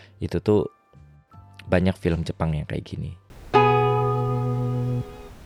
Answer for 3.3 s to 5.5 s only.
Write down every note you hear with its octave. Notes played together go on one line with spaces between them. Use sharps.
B2 B3 G#4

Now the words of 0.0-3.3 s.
itu tuh banyak film Jepang yang kayak gini.